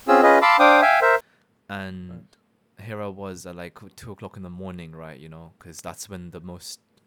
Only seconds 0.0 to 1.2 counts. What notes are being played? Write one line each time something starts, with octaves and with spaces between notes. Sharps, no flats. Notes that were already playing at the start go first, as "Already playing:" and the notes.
C4 C#4 F4 G#4 E6
C#4 F4 G#4 B4 D#5
F5 A5 B5 C6 D6 E6
D4 C5 F5 G5 D6 D#6
E5 F5 G5 G#5
A#4 C5 E5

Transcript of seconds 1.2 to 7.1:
and here I was at like two o'clock in the morning, right? You know, because that's when the most